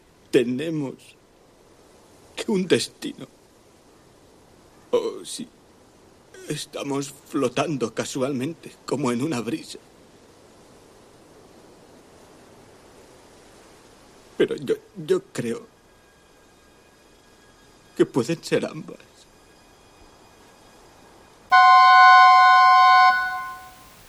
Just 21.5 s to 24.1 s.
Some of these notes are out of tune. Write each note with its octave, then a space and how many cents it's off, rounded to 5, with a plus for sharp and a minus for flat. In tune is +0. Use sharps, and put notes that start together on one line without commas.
F#5 +5 C6 +0